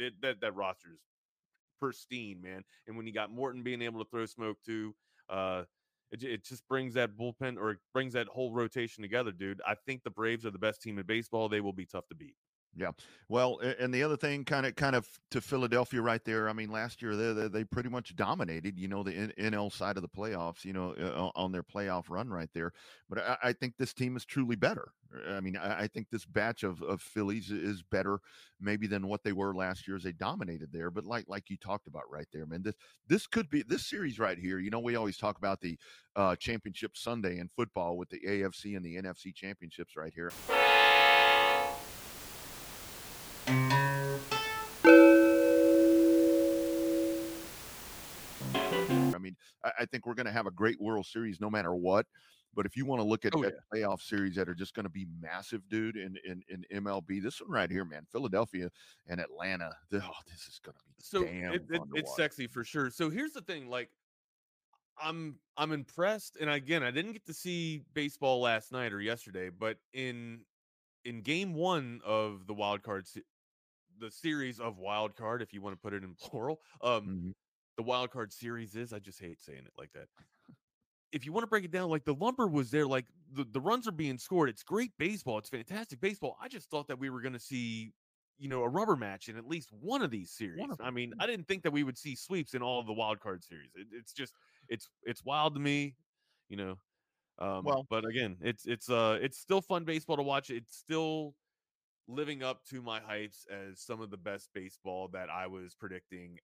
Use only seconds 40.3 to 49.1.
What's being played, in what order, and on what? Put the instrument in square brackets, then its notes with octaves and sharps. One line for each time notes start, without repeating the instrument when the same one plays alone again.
[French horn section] A#3 B3 C#4 F4 A4
[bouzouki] C3
C#3
A4
[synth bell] E4 B4 C#5
[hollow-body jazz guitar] C2
C#4 F#4 G#4 E5 F#5 C6
F3 G4 B4
C#3 C4 F4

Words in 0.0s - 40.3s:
That that, that roster is pristine, man. And when you got Morton being able to throw smoke too, uh, it, it just brings that bullpen or it brings that whole rotation together, dude. I think the Braves are the best team in baseball. They will be tough to beat. Yeah. Well, and the other thing, kind of, kind of to Philadelphia right there. I mean, last year they they pretty much dominated, you know, the NL side of the playoffs, you know, uh, on their playoff run right there. But I, I think this team is truly better. I mean, I, I, think this batch of, of Phillies is better maybe than what they were last year as they dominated there. But like like you talked about right there, man, this this could be this series right here. You know, we always talk about the uh, championship Sunday in football with the AFC and the NFC championships right here.